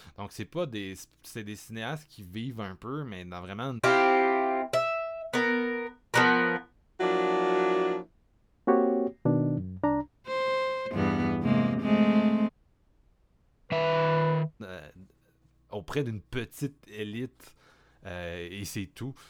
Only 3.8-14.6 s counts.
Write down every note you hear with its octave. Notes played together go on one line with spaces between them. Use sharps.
C4 E4 F4 G4
E5
B3 A#4
F3 B3 A#4
F3 F#3 A#3 D4 E4 F#4
A#3 C4 F#4 G4 C#5
B2 D#3 D4
F#2
C2 D4 A#5
C5
E2 G2 B3
C3 G#3 A#3
G#3 A3 C4
D#3 B4 E5